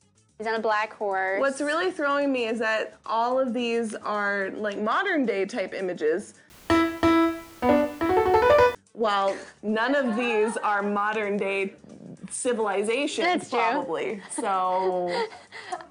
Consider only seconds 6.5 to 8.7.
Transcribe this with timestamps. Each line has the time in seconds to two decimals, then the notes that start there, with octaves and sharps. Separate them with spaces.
6.70 E4
7.03 E4
7.62 B3
7.69 D4
8.01 E4
8.09 F#4
8.17 A4
8.26 F#4
8.34 A4
8.42 B4
8.50 D5
8.58 B4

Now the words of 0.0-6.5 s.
He's on a black horse. What's really throwing me is that all of these are like modern day type images,